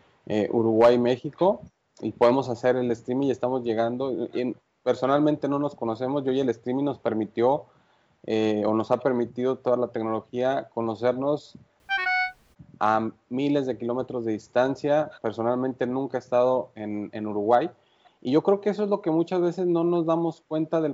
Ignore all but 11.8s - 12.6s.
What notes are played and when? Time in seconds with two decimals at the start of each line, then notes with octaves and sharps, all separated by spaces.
11.90 G5
11.98 F#4
12.06 F#5